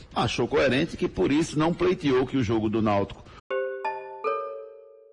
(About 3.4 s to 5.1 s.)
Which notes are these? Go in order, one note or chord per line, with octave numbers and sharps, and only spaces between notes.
G4 C5
D#5 A5
A4 A#4 C#5